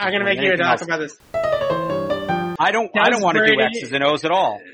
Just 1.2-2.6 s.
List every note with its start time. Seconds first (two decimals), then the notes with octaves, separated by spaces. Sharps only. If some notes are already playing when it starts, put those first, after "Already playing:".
1.34 E5
1.44 D#5
1.52 D5
1.61 C#5
1.70 E3 C5
1.89 G2 C#5
2.09 G2 D5
2.29 F3 G5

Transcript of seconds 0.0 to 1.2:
I'm gonna make you talk else. about this.